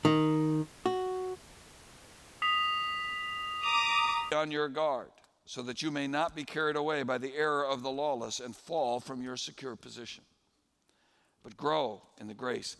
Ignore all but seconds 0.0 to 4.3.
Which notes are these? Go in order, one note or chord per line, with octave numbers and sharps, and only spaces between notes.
D#3
F#4
D#6 B6 F7
A#5 D6 D#6 F7